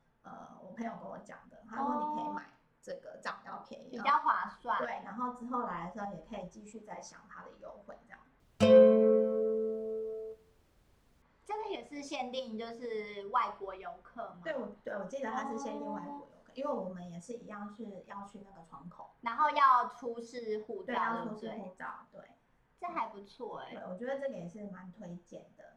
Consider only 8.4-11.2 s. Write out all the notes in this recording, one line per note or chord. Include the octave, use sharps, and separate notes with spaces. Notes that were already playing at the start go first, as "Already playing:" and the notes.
A3 C5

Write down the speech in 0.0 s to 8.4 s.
呃我朋友跟我讲的，他说你可以买这个，这样比较便宜，比较划算。对，然后之后来的时候也可以继续再享它的优惠，这样。